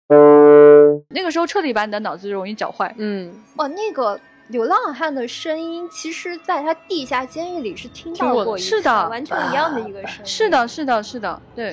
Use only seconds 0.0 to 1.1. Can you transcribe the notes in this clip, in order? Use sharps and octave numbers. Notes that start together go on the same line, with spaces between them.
D3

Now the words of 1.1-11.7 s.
那个时候彻底把你的脑子容易搅坏。嗯，哦，那个流浪汉的声音，其实在他地下监狱里是听到过，是的，完全一样的一个声音。是的，是的，是的，对。